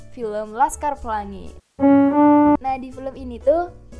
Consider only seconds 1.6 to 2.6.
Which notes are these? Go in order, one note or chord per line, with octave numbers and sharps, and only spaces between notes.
C#4
D4